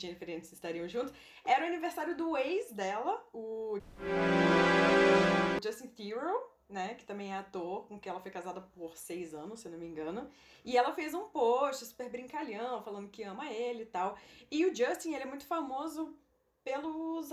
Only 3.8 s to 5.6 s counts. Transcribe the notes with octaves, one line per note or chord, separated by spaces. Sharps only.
F3 G3 C#4 E4 G4 B4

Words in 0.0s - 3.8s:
Jennifer Aniston estariam juntos, era o aniversário do ex dela, o